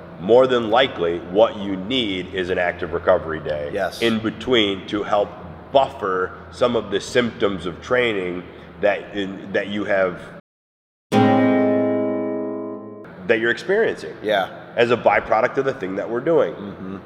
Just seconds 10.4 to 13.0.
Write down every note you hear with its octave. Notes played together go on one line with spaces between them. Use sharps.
A2 G#3 C4 C#4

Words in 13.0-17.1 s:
that you're experiencing Yeah. as a byproduct of the thing that we're doing. Mm-hmm.